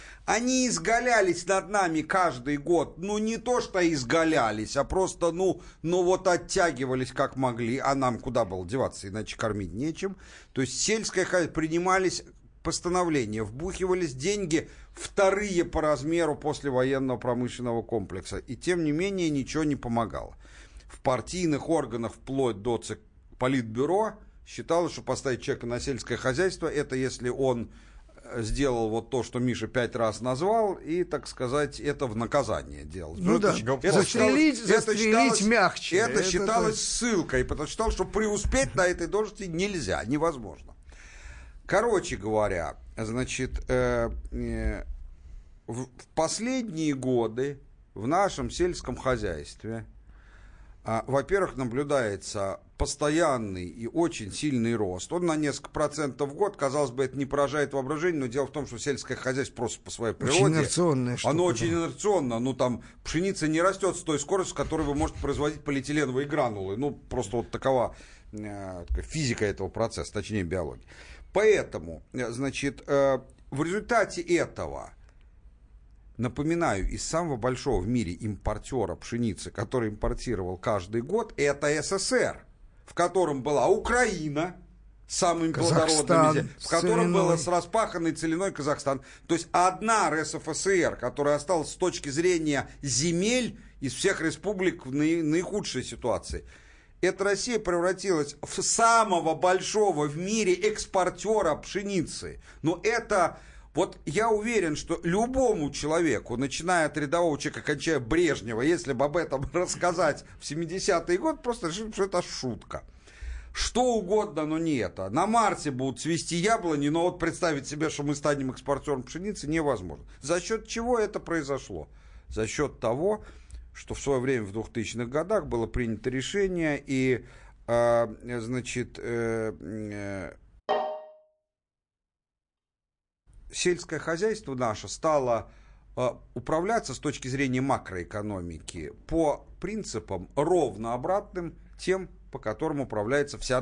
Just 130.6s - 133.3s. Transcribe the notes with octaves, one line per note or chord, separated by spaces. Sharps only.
D#5 G5 A#5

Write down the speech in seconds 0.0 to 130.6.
Они изгалялись над нами каждый год, ну не то что изгалялись, а просто, ну, ну вот оттягивались как могли, а нам куда было деваться, иначе кормить нечем. То есть сельское хозяйство принимались постановления, вбухивались деньги вторые по размеру после военного промышленного комплекса. И тем не менее ничего не помогало. В партийных органах вплоть до ЦИК, Политбюро считалось, что поставить человека на сельское хозяйство, это если он э, сделал вот то, что Миша пять раз назвал, и, так сказать, это в наказание делал. Ну, да, это застрелить, считалось, застрелить это считалось, мягче. Это, это считалось это... ссылкой, потому что считал, что преуспеть на этой должности нельзя, невозможно. Короче говоря, значит, э, э, в, последние годы в нашем сельском хозяйстве, э, во-первых, наблюдается постоянный и очень сильный рост. Он на несколько процентов в год, казалось бы, это не поражает воображение, но дело в том, что сельское хозяйство просто по своей природе... Очень инерционное. Оно очень инерционно. Ну, там, пшеница не растет с той скоростью, с которой вы можете производить полиэтиленовые гранулы. Ну, просто вот такова э, физика этого процесса, точнее, биология. Поэтому, значит, э, в результате этого, напоминаю, из самого большого в мире импортера пшеницы, который импортировал каждый год, это СССР, в котором была Украина, самыми плодородными, в котором было с распаханной целиной Казахстан. То есть одна РСФСР, которая осталась с точки зрения земель из всех республик в наихудшей ситуации– эта Россия превратилась в самого большого в мире экспортера пшеницы. Но это... Вот я уверен, что любому человеку, начиная от рядового человека, кончая Брежнева, если бы об этом рассказать в 70-е годы, просто что это шутка. Что угодно, но не это. На Марсе будут цвести яблони, но вот представить себе, что мы станем экспортером пшеницы, невозможно. За счет чего это произошло? За счет того, что в свое время в 2000-х годах было принято решение, и, э, значит, э, э,